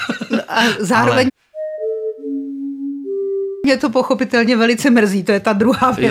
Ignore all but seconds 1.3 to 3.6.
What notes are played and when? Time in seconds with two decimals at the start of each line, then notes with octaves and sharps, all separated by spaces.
1.55 D#5
1.80 A4
2.18 C#4
3.05 G4